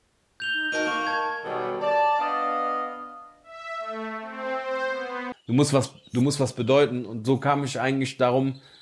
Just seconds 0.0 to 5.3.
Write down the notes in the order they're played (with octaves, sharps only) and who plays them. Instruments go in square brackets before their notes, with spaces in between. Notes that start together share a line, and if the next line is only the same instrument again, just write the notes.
[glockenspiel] G6 F7 G7
[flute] D#4
[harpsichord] D#4 A#4 A5 [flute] F#4
[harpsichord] A#3 [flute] C#6
[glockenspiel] A5 G#6
[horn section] B2 D#3 F#3 G3 G#4 A4
D5 A5
B3 D4 D#5 F5
[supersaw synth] E5
A3
C4
C5
B3